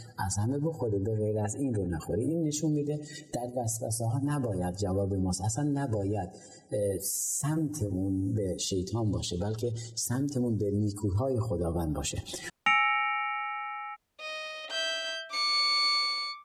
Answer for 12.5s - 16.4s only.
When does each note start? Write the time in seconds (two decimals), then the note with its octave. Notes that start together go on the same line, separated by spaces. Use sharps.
12.66 G#5 E6 A#6 C#7 D7 F7
14.20 D#5
14.71 E5 G6
15.31 D6 C#7